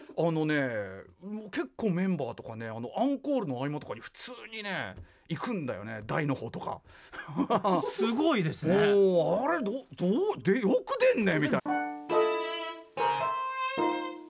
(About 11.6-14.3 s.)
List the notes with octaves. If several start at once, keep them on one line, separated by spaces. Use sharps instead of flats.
D4 F#5
E4 F4 A4 D#5
C#3 A#4 C5
C5 E5
D#4 F4 A#4